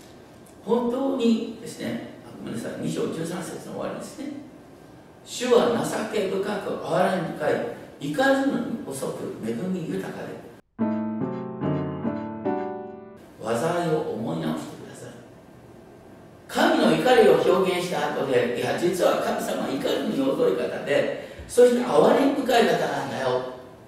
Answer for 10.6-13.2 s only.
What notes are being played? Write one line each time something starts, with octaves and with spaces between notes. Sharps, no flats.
A2 A3 D#4
C3 F#3 A3 C4
F#2 D3 F#3 C4 D#4
A2 A3 D4
G3 D4 F#4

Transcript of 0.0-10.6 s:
本当にですねごめんなさい2章13節の終わりですね。主は情け深く憐れみ深い。行かずのに遅く恵み豊かで